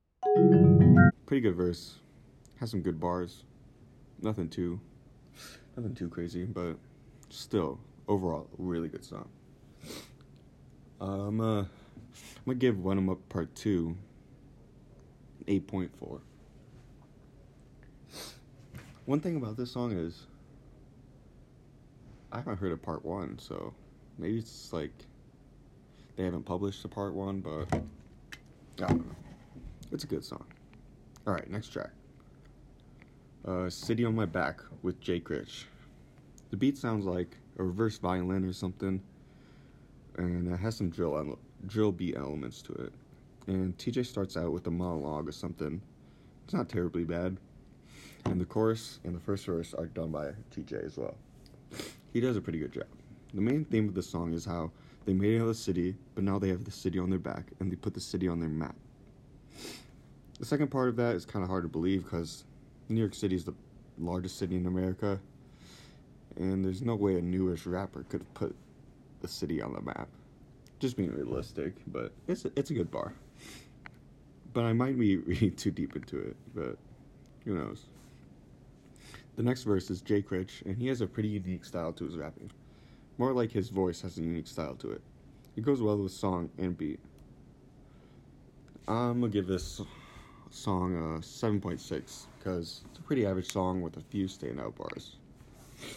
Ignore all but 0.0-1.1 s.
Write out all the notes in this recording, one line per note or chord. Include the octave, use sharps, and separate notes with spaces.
G#4 F#5
C#3 F#3 G3 E4 F4
G2 D3 E3 F3
B2
F#2 C3 F3 G3 B3
G#3 F5 F6 G6 A#6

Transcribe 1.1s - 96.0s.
pretty good verse, has some good bars, nothing too, nothing too crazy, but still overall really good song. Um, uh, I'm gonna give One 'em Up Part Two eight point four. One thing about this song is I haven't heard of part one, so maybe it's like they haven't published a part one, but I don't know. It's a good song. All right, next track. Uh, "City on My Back" with Jay Critch. The beat sounds like a reverse violin or something, and it has some drill drill beat elements to it. And TJ starts out with a monologue or something. It's not terribly bad, and the chorus and the first verse are done by TJ as well he does a pretty good job. The main theme of the song is how they made it out of the city, but now they have the city on their back and they put the city on their map. The second part of that is kind of hard to believe because New York City is the largest city in America, and there's no way a newish rapper could have put the city on the map. Just being realistic, but it's a, it's a good bar. But I might be reading too deep into it, but who knows. The next verse is Jay Critch, and he has a pretty unique style to his rapping. More like his voice has a unique style to it. It goes well with song and beat. I'm gonna give this song a 7.6 because it's a pretty average song with a few standout bars.